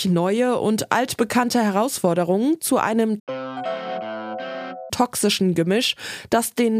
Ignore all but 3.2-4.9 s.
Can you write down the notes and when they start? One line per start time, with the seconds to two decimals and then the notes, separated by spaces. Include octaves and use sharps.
3.29 C3 C5
3.57 F#5
3.65 F#3 A3 C4 F#4 E5
4.02 A2
4.40 F#3 C4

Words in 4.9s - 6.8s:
toxischen Gemisch, das den